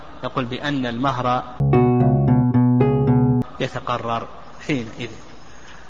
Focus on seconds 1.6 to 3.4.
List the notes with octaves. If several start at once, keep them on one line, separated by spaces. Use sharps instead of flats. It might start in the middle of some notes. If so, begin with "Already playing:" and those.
Already playing: C#2
B2 F#4
C#2
B2
B2
C#2 G#4
B2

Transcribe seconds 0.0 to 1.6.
نقول بأن المهر